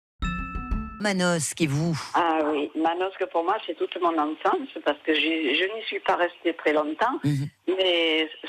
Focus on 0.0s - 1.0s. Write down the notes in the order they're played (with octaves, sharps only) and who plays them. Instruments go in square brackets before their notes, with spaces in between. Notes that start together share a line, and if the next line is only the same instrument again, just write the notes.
[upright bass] F3 [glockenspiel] E6 A6 E7
[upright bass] C4
B3
A3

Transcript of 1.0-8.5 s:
Manosque et vous? Ah oui, Manosque pour moi, c'est toute mon enfance, parce que je n'y suis pas restée très longtemps, Mhm. mais